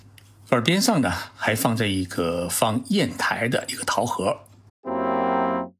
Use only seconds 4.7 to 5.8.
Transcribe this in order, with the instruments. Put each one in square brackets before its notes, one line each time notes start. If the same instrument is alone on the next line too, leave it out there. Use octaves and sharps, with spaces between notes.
[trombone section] F#2 F#3 A#3 C4 E4 G4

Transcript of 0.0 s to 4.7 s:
而边上呢还放着一个放砚台的一个陶盒。